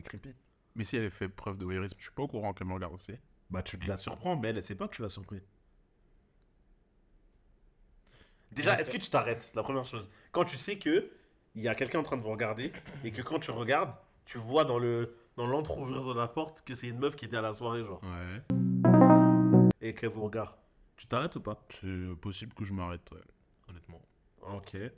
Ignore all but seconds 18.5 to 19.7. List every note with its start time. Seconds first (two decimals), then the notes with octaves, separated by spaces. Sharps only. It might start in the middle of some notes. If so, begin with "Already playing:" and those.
Already playing: B2 F#3 C4
18.85 B2 F#3 E4
18.94 D#4
19.01 C4
19.10 D#4
19.53 B2 F#3